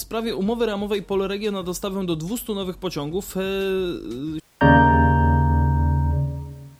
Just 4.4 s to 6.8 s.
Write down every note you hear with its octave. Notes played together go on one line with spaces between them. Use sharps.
D#2 C#3 D5 A#5 G6